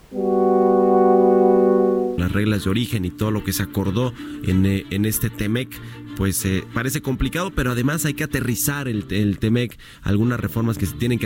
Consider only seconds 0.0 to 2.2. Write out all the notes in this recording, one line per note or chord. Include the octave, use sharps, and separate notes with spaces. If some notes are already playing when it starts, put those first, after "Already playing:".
G3 B3 F#4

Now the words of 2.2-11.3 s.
las reglas de origen y todo lo que se acordó en, eh, en este TEMEC pues eh, parece complicado, pero además hay que aterrizar el, el, TEMEC, algunas reformas que se tienen que